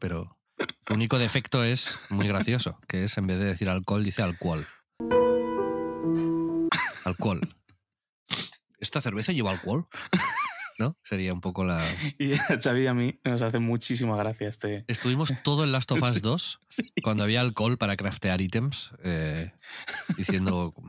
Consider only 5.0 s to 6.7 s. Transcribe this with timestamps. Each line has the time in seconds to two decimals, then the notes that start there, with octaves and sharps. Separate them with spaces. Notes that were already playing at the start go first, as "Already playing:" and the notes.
Already playing: A#3 E4
5.11 A#3 B4
5.57 G4
6.03 E3
6.49 E4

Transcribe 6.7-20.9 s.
Alcohol. ¿Esta cerveza lleva alcohol? ¿No? Sería un poco la. Y a Xavi y a mí nos hace muchísima gracia este. Estuvimos todo en Last of Us 2, cuando había alcohol para craftear ítems, eh, diciendo,